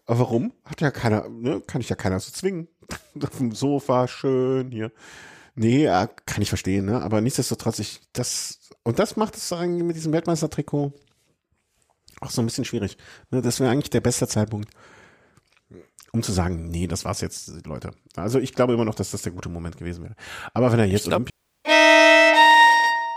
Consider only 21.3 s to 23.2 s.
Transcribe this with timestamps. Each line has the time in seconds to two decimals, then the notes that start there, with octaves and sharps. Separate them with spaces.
21.67 D#4 E5
22.35 A#5